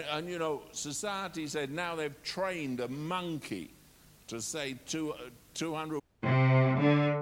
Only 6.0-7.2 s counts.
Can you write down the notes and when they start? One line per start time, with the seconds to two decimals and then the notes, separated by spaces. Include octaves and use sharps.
6.24 C3
6.80 D3